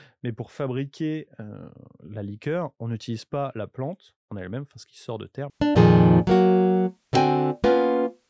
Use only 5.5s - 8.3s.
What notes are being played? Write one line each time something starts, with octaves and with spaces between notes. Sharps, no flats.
D4
F2 A#2 D#3 F3 D#4 G#4
F#3 A#3 F#4
D3 C4 E4 F#4 G5 G#5
A#3 B3 C#4 F4 B4